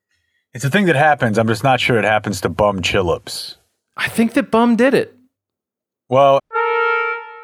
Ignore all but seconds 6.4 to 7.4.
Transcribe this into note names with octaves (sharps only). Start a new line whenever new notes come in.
A4 A#4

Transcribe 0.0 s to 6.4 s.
It's a thing that happens. I'm just not sure it happens to bum chillups. I think that Bum did it. Well,